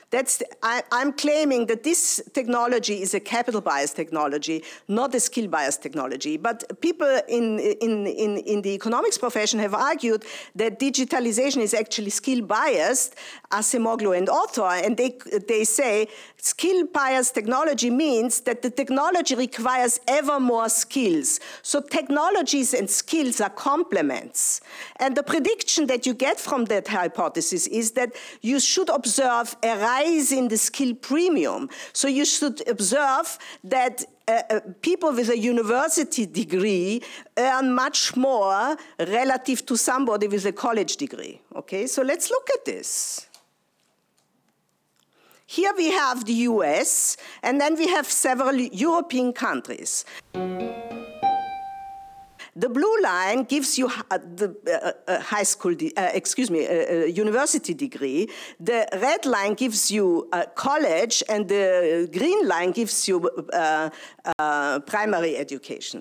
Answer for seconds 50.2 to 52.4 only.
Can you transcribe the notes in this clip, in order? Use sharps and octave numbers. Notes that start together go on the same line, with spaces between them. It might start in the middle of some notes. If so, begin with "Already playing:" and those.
F#3
A#3
D#5
G5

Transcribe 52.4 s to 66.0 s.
The blue line gives you uh, the uh, uh, high school, uh, excuse me, uh, university degree. The red line gives you a college, and the green line gives you primary education.